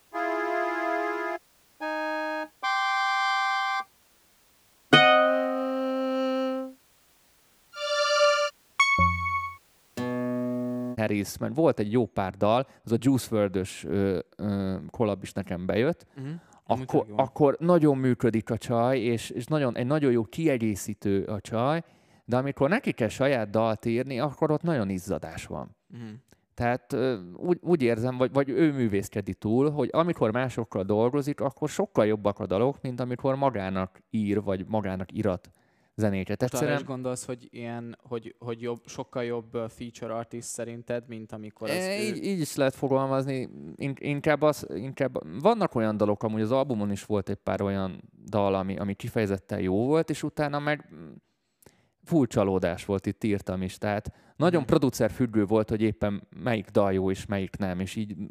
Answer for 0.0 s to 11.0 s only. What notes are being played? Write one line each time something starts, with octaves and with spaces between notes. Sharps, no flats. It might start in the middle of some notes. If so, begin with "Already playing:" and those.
E4 F4 G#4
D#4 G#5
G5 C6 D6
C4 D#5 F#5
D5 D6 F6
C#6 C#7
F2
B2